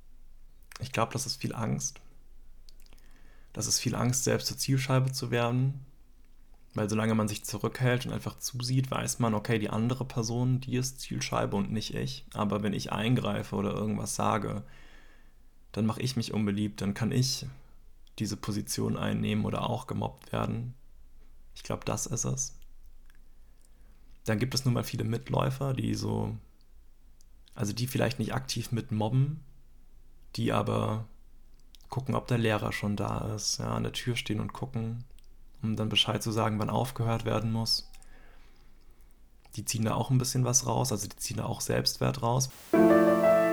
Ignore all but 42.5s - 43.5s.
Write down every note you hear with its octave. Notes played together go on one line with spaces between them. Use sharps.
F3 A3 E4
D5
D5
E5